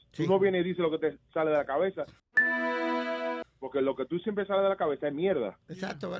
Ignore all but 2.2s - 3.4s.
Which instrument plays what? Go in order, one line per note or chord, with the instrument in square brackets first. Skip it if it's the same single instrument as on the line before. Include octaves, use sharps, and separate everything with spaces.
[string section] B3 E4 [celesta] A6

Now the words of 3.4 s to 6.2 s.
porque lo que tú siempre sale de la cabeza es mierda. Exacto.